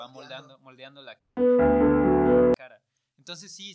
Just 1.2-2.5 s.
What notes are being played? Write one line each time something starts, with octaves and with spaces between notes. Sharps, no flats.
B3
D2
D3
F#3
B3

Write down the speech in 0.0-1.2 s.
va Moldeando. moldeando la